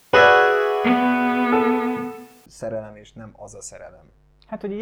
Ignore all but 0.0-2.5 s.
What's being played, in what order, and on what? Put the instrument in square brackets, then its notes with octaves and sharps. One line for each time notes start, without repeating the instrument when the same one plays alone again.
[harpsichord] F#4 G#4 E5 [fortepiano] B4 D5
[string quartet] B3
[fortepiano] A4